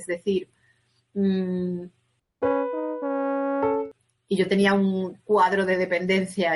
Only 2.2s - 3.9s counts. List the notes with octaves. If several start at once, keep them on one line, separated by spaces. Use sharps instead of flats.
C#4 B4
D#4
C#4
A4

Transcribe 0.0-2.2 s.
Es decir, mmm,